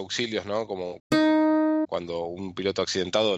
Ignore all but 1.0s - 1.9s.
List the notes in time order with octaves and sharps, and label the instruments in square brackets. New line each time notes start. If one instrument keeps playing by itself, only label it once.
[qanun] D#4